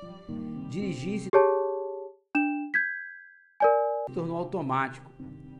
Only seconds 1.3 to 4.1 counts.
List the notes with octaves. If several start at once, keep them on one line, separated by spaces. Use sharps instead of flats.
G4 G#4 C#5 A5
D4 E7
G6 G#6 B6
A#4 D5 G#5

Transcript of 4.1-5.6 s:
tornou automático